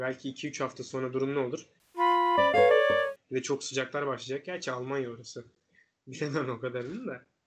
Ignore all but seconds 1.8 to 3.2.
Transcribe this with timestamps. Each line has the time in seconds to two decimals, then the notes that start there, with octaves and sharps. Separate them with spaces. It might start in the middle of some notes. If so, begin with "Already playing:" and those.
1.97 F4 B5
2.37 C#4 C5 D5
2.54 A4 B4 C#5 F5
2.71 D5
2.90 A#4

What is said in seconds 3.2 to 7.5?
Bir de çok sıcaklar başlayacak. Gerçi Almanya orası. Bilemem o kadarını da.